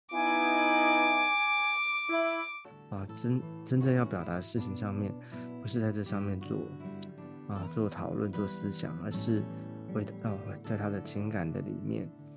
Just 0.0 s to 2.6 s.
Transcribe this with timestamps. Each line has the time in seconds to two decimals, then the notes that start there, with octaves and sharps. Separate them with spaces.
0.13 B3 D#4 E4 G#5 D6
2.09 E4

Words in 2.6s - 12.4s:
啊，真真正要表达的事情上面，不是在这上面做啊做讨论做思想，而是会啊在他的情感的里面，